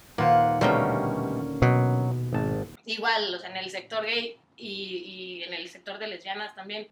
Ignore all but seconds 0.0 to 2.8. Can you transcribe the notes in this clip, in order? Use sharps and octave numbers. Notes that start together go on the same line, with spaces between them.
D#1 A#3 F4 B4 C5 F5 F#5
B2 D3 G3 A3 A#3 C#4
B2 F#3
G#1 A5